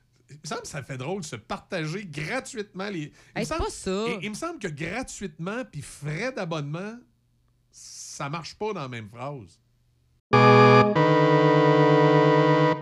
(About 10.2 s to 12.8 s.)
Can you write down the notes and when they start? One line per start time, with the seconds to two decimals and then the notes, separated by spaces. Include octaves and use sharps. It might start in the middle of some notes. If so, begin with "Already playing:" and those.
10.33 B2 G#3 G#4 D6
10.96 D3 D#3 B4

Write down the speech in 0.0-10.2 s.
Il me semble que ça fait drôle, se partager gratuitement les. Hey, c'est pas ça. Il, il me semble que gratuitement puis frais d'abonnement, ça marche pas dans la même phrase.